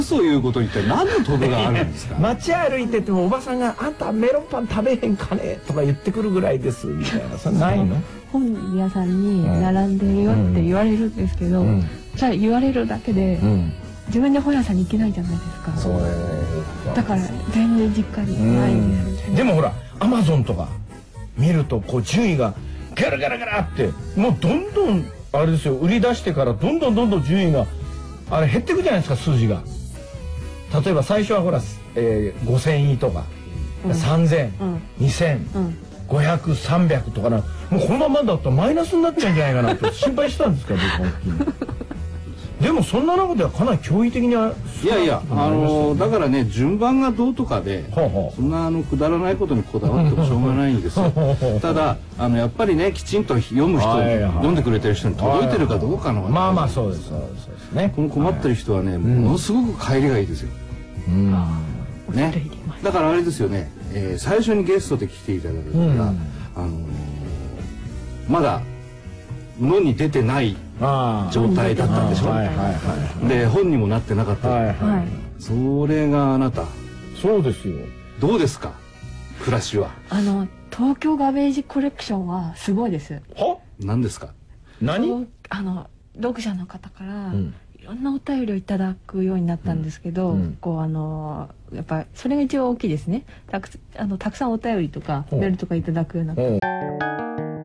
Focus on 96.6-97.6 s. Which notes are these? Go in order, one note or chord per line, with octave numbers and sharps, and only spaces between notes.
F#3 G5 A5
D3
D#4 F#5 G#5
A#3
D#3